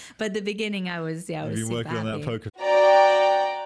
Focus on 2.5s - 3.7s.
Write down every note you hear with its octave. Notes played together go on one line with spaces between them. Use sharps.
F#4 D5 G5 A#5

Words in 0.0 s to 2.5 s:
But the beginning, I was, yeah, I Have was you been working on that poker